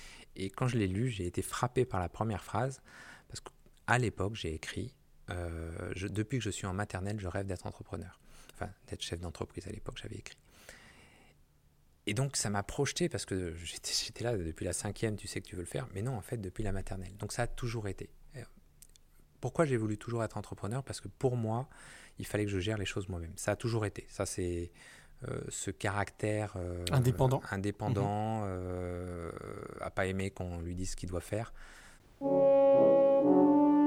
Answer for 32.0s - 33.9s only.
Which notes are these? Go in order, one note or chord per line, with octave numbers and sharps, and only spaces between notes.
D3 F#3 C#4
C3 E3 G#3
C#3 F#3 D4